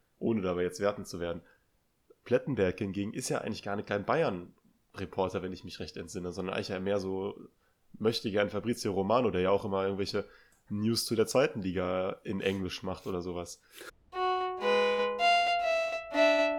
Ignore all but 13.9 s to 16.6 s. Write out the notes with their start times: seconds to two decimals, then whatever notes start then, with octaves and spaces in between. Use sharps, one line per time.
14.14 F#4
14.60 G#3 B4
15.20 F5
15.61 E5
16.13 D4 E5